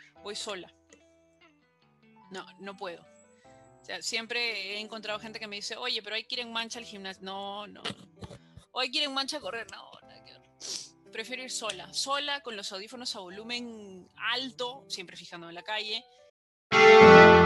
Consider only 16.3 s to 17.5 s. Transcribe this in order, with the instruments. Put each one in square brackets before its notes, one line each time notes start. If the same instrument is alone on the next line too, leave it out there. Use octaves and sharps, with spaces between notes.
[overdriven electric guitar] A3 [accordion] G4 A4 [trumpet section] F5
[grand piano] F2 [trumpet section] B4 E5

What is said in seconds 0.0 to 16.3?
Voy sola. No, no puedo. O sea, siempre he encontrado gente que me dice, oye, pero hay que ir en mancha al gimnasio. No, no. O hay que ir en mancha a correr. No, nada que Prefiero ir sola, sola, con los audífonos a volumen alto, siempre fijándome en la calle,